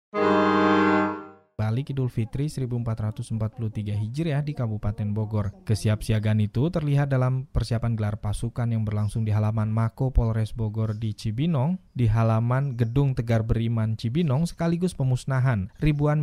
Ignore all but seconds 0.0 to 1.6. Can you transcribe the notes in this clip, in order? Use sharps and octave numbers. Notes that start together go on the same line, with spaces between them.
G2 D#3 G#3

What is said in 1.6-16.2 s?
balik Idul Fitri 1443 Hijriah di Kabupaten Bogor. Kesiapsiagaan itu terlihat dalam persiapan gelar pasukan yang berlangsung di halaman Mako Polres Bogor di Cibinong, di halaman Gedung Tegar Beriman Cibinong sekaligus pemusnahan ribuan